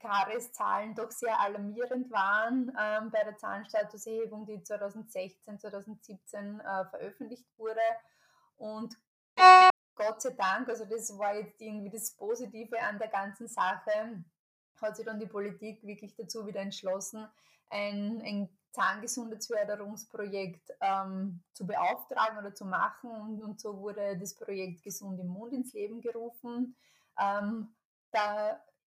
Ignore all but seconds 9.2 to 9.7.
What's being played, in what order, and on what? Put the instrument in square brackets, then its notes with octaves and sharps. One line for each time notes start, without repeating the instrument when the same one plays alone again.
[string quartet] F#4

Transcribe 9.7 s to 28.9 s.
Gott sei Dank, also das war jetzt irgendwie das Positive an der ganzen Sache, hat sich dann die Politik wirklich dazu wieder entschlossen, ein, ein Zahngesundheitsförderungsprojekt ähm, zu beauftragen oder zu machen. Und, und, so wurde das Projekt Gesund im Mund ins Leben gerufen, ähm, da,